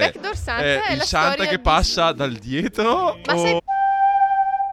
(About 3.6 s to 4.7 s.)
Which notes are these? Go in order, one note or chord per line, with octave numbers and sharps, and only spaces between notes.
G5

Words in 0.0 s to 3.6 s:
Backdoor Santa Eh, è il la Santa che di- passa dal dietro Ma o- sai